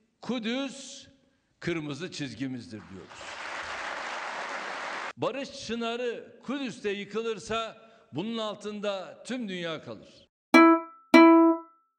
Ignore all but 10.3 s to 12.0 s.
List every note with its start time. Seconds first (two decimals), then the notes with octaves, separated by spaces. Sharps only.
10.54 E4
11.14 E4